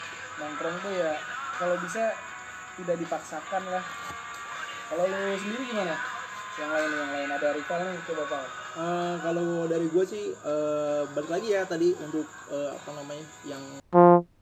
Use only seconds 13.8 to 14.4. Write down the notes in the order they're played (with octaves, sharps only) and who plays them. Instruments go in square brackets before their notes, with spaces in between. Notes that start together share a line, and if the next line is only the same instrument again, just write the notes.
[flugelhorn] F3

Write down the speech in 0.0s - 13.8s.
nongkrong tuh ya kalau bisa tidak dipaksakan lah. Kalau lu sendiri gimana? Yang lain yang lain ada rival nih coba pak. Eh, kalau dari gue sih eh, balik lagi ya tadi untuk eh, apa namanya yang